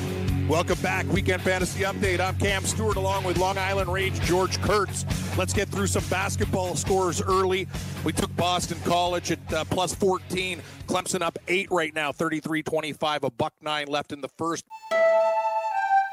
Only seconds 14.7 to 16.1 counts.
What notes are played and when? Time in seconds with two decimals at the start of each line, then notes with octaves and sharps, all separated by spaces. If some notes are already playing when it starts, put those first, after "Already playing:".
Already playing: A5
14.91 E5
15.72 G5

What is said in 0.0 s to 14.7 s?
Welcome back, Weekend Fantasy Update. I'm Cam Stewart along with Long Island Range George Kurtz. Let's get through some basketball scores early. We took Boston College at uh, plus 14. Clemson up eight right now, 33 25. A buck nine left in the first.